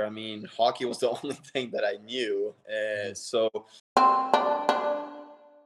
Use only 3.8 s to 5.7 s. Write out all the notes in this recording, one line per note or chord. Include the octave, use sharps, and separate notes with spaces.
C4
D4
D4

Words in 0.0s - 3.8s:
I mean, hockey was the only thing that I knew, and so